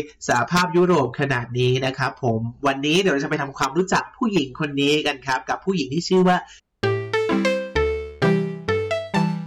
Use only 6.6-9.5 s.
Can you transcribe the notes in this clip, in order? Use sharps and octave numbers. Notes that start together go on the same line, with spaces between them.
A2 G4
A4
G3 C4 E4
C5
D2 A4
C3 E3 G3 G4
G2 A4
E5
E3 G3 A5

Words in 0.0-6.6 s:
สหภาพยุโรปขนาดนี้นะครับผมวันนี้เดี๋ยวเราจะไปทำความรู้จักผู้หญิงคนนี้กันครับ กับผู้หญิงที่ชื่อว่า